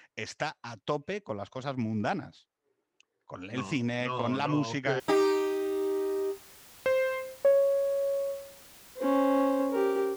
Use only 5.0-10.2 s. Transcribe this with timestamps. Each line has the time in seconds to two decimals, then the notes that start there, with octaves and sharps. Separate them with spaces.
5.08 D#4 G4
6.86 C5
7.45 C#5
8.97 C#4 C5
9.71 G4 A#4